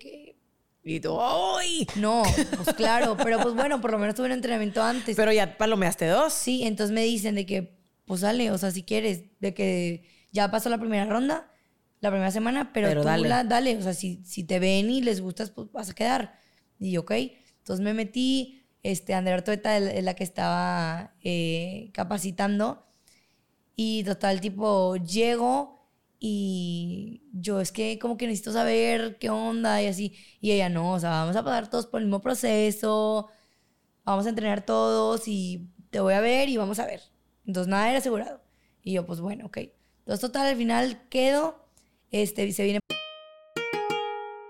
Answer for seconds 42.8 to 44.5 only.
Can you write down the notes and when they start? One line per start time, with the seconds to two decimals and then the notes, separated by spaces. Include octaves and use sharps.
42.90 D#5
43.56 A#4
43.73 G#4
43.90 A#4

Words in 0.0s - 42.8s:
que Y tú, ¡ay! no, pues claro, pero pues bueno, por lo menos tuve un entrenamiento antes. Pero ya palomeaste dos. Sí, entonces me dicen de que, pues dale, o sea, si quieres, de que ya pasó la primera ronda, la primera semana, pero, Pero tú dale. la- dale, o sea, si, si te ven y les gustas, pues vas a quedar. Y yo, ok. Entonces me metí, este, Andrea Ortueta es es la que estaba eh, capacitando. Y total, tipo, llego y yo es que como que necesito saber qué onda y así. Y ella, no, o sea, vamos a pasar todos por el mismo proceso, vamos a entrenar todos y te voy a ver y vamos a ver. Entonces nada era asegurado. Y yo, pues bueno, ok. Entonces total, al final quedo, este, se viene